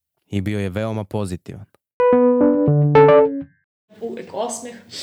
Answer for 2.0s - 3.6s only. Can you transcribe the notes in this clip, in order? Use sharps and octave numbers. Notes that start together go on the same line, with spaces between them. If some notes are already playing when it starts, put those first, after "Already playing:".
Already playing: B4
B3
D4
D3
C#4 A4
D5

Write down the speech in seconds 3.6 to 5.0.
Uvek osmeh,